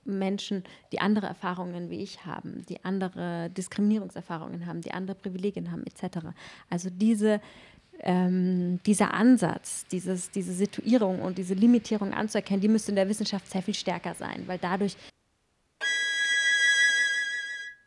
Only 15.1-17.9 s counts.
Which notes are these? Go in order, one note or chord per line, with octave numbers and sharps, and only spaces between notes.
G#6 B6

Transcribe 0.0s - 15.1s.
Menschen, die andere Erfahrungen wie ich haben, die andere Diskriminierungserfahrungen haben, die andere Privilegien haben, etc. Also diese ähm, dieser Ansatz, dieses, diese Situierung und diese Limitierung anzuerkennen, die müsste in der Wissenschaft sehr viel stärker sein, weil dadurch